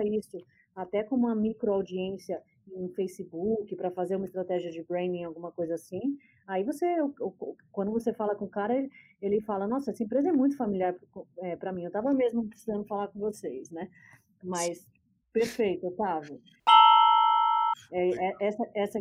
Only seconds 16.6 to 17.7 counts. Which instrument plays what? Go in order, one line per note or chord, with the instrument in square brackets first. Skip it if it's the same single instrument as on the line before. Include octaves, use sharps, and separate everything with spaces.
[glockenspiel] A5 A#5 E6 C7 F#7 G7